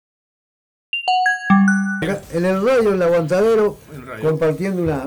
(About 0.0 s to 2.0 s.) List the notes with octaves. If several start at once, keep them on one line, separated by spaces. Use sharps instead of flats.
F7
F#5
G#6
G3
F#6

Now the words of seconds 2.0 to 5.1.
acá en el radio, en el aguantadero, El compartiendo una,